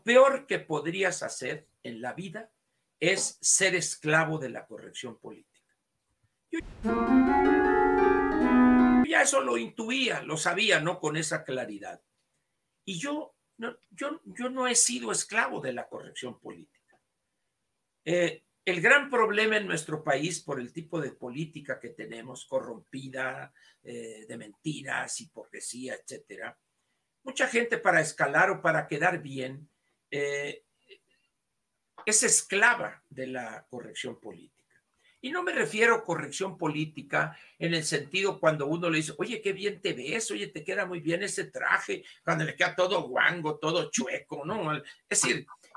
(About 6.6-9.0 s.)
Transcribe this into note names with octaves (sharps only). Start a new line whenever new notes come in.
A3
A#3 F4
C4 F4
C#4 F#4
D4 G#4
C#4 A4
G4
G#4
D#4
B3 E4
F4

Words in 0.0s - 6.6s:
peor que podrías hacer en la vida es ser esclavo de la corrección política. Yo